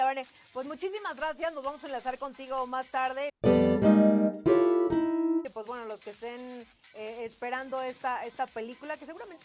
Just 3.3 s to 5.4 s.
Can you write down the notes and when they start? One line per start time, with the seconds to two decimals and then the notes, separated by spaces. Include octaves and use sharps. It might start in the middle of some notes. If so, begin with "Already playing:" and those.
3.44 F2 G3 B3 A4 D5
3.82 G3 G#3 A#3 D#4
4.46 E4 F4 G4 A4 C#5
4.90 D#4 E4